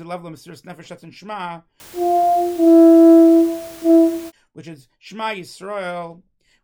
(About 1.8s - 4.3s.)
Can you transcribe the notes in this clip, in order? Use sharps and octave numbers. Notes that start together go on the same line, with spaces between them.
F4
E4
E4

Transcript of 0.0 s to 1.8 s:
The level of Mesiras Nefesh and Shema,